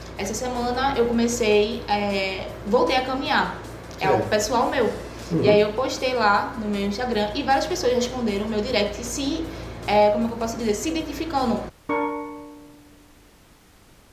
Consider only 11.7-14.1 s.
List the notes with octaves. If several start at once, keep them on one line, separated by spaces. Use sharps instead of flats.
D4 A#4 C#6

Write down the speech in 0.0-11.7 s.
Essa semana eu comecei, é, voltei a caminhar. É algo pessoal meu. Uhum. E aí eu postei lá no meu Instagram e várias pessoas responderam no meu direct se, é, como é que eu posso dizer, se identificando.